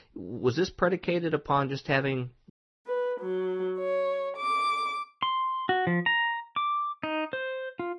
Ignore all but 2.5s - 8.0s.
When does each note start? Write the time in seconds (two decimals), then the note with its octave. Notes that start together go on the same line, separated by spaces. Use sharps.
2.87 B4
3.20 F#3
3.79 C#5
4.36 D6
5.23 C6
5.69 F#4
5.87 F3
6.06 A#5
6.56 D6
7.03 D#4
7.33 C5
7.79 F4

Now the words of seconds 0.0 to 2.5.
Was this predicated upon just having